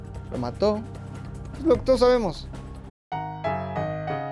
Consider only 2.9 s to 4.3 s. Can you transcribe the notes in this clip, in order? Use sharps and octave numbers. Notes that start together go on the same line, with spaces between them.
G#1 F#5 A#5
F#2 C#3 E5 G#5
G#1 D#5 F#5
C#3 D#5 F#5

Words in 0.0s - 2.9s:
lo mató. Es lo que todos sabemos.